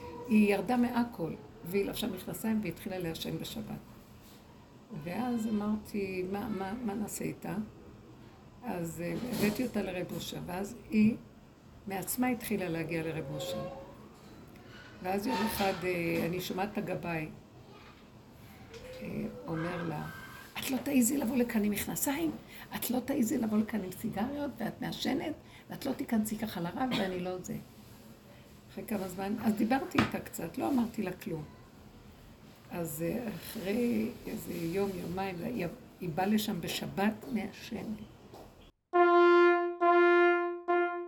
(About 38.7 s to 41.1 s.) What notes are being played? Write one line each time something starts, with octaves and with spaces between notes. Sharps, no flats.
F4
F4
F4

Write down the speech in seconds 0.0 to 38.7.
היא ירדה מהכל, והיא לבשה מכנסיים והתחילה לעשן בשבת. ואז אמרתי, מה, מה, מה נעשה איתה? אז אה, הבאתי אותה לרב אושר, ואז היא מעצמה התחילה להגיע לרב אושר. ואז יום אחד אה, אני שומעת את הגבאי אה, אומר לה, את לא תעיזי לבוא לכאן עם מכנסיים, את לא תעיזי לבוא לכאן עם סיגריות, ואת מעשנת, ואת לא תיכנסי ככה לרב, ואני לא זה. אחרי כמה זמן, אז דיברתי איתה קצת, לא אמרתי לה כלום. אז אה, אחרי איזה יום, יומיים, היא באה לשם בשבת מעשנת.